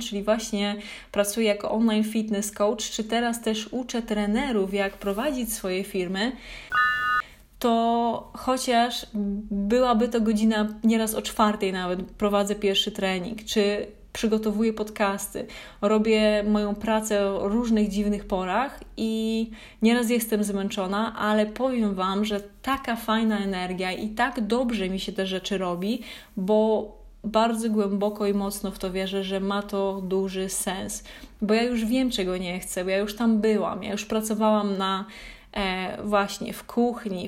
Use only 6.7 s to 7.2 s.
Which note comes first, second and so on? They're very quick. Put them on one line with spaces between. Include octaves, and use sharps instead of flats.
F#6 D#6 A6